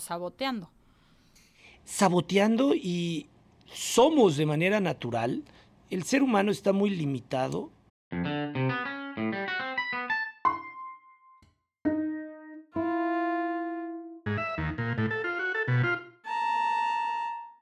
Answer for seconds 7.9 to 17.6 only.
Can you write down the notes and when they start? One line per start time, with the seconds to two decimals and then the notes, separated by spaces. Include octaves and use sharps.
8.12 F2
8.25 D3
8.55 C3
8.69 B3
8.85 C#4
9.17 A2
9.33 G3
9.48 F#4
9.59 C4
9.78 B5
9.93 B3
10.10 A5
10.45 C6
11.85 D#4
12.76 E4 F4
14.26 G#2
14.38 E5
14.58 D#2
14.78 A#2
14.98 A2
15.11 A4
15.24 F4
15.39 F#4
15.55 A4
15.68 B2
15.84 F4
16.26 A5 A#5